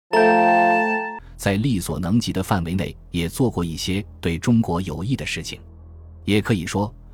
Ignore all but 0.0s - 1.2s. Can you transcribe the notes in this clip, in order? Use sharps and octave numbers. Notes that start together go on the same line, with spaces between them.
F3 A3 G5 A5 A#5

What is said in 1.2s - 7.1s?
在力所能及的范围内也做过一些对中国有益的事情。也可以说，